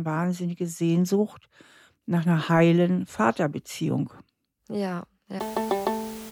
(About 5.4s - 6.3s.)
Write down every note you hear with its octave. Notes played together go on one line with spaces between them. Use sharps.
A3
A3
G3
A3